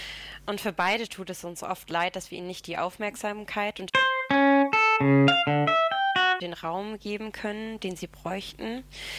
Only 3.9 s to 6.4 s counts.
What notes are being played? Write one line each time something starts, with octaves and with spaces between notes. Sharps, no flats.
C5
C#4
A4
C#3
F5
D3
E5
G5
F#4